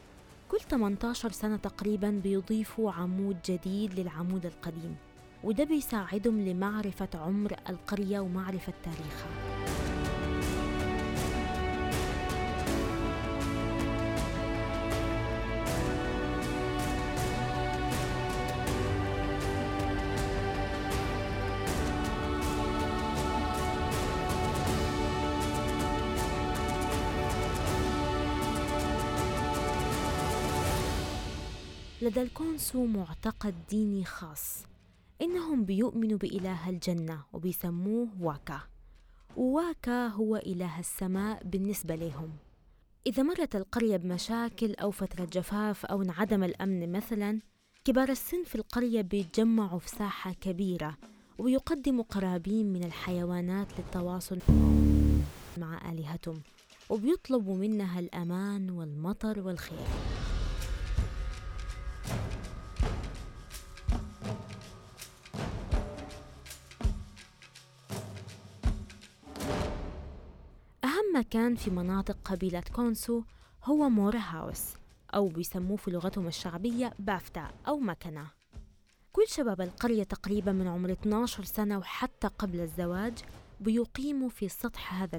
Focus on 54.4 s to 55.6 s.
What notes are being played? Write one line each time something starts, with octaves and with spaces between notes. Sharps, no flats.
D1 D2